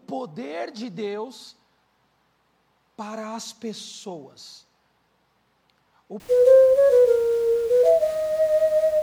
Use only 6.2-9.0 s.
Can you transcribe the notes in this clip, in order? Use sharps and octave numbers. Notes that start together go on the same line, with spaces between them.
B4
C5
C#5
B4
A#4
B4
E5
D#5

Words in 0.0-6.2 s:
poder de Deus para as pessoas o